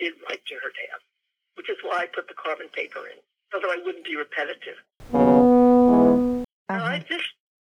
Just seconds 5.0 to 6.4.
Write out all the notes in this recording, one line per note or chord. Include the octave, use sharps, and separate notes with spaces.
D#2 C#3 F#3 B3
G#2 E3 G#3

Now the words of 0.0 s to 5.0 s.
did write to her dad, which is why I put the carbon paper in, so that I wouldn't be repetitive.